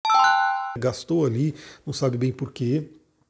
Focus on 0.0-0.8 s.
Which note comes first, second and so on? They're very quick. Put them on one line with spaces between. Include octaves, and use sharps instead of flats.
A5 E6 G5 C6 F#6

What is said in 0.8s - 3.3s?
Gastou ali, não sabe bem porquê.